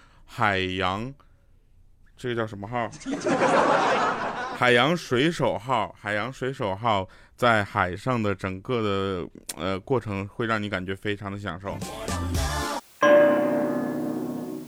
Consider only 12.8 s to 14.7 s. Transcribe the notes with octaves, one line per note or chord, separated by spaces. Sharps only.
F2 B2 D#3 D5 C6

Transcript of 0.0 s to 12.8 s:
海洋，这个叫什么号？海洋水手号，海洋水手号在海上的整个的呃过程会让你感觉非常的享受。